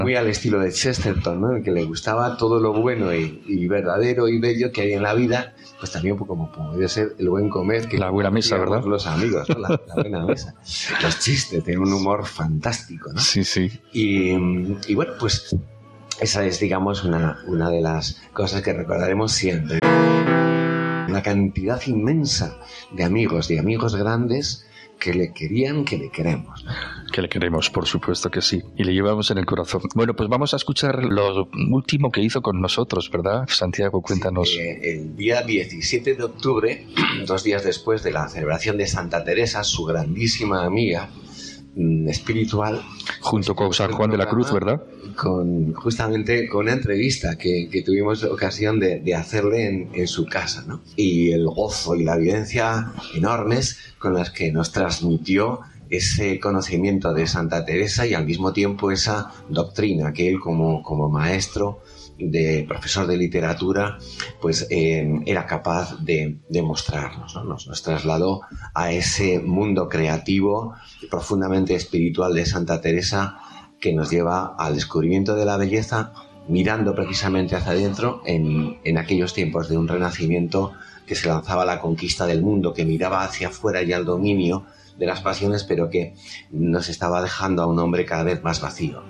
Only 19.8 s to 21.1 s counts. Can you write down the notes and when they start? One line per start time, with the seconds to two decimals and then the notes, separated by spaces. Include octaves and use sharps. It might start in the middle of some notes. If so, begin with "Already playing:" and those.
19.82 C#3 E3 A#3 B5
20.26 C3 E3